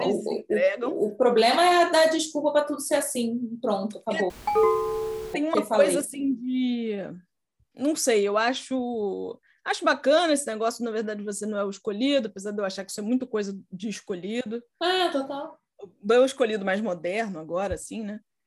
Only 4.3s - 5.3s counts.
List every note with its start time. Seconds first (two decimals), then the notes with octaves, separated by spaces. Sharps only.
4.47 G#5
4.55 A4
4.63 F#4